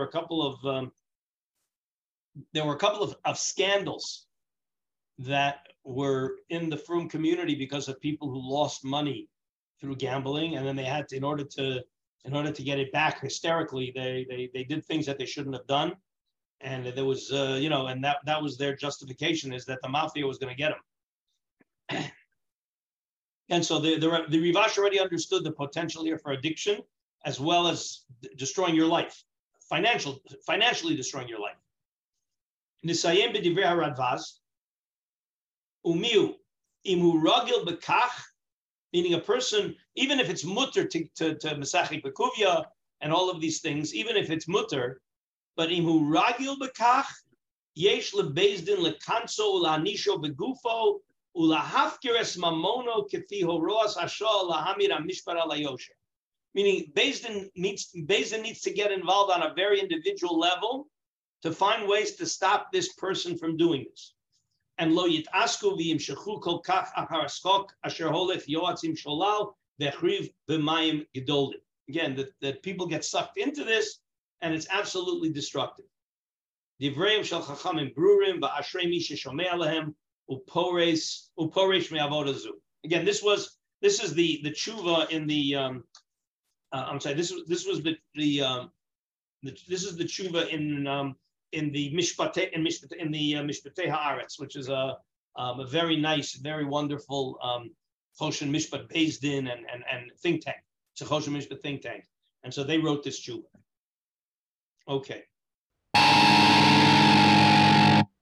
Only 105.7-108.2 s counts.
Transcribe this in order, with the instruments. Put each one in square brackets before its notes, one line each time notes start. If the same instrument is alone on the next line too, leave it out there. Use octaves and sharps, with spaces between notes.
[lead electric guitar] G#2 D3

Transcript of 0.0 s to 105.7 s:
are a couple of um, there were a couple of, of scandals that were in the frum community because of people who lost money through gambling, and then they had to, in order to in order to get it back hysterically, they they they did things that they shouldn't have done, and there was uh, you know, and that that was their justification is that the mafia was going to get them. and so the, the the Rivash already understood the potential here for addiction as well as d- destroying your life, financial financially destroying your life. Umiu imu ragil bekach meaning a person, even if it's mutter to, to, to Mesachik Bekuvia and all of these things, even if it's mutter, but imu ragil bekach, yesh lebezdin lekanso ulanisho begufo, ulahafkires mamono kefi horoas asho lahamir amishpara layosher. Meaning, Bezdin needs, Bezdin needs to get involved on a very individual level to find ways to stop this person from doing this and lo yitasku v'yimshechu kol kach achar skok asher holech yoatzim sholal v'chriv b'mayim gedolim. Again, that, that people get sucked into this, and it's absolutely destructive. Divreim shel chachamim brurim va'ashrei mi sheshomei alehem upores uporesh me'avodazu. Again, this was this is the the tshuva in the um, uh, I'm sorry. This was this was the the, um, the this is the tshuva in um, in the Mishpate in, Mishpate, in the uh, Mishpatei Haaretz, which is a um, a very nice, very wonderful um, Choshen Mishpat based in and, and, and think tank. It's a Choshen Mishpat think tank, and so they wrote this tshuva. Okay.